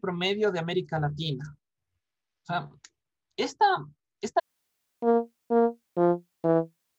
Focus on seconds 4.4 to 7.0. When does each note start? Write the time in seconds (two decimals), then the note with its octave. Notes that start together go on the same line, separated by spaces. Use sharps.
5.03 A#3
5.51 A#3
5.97 F3
6.44 E3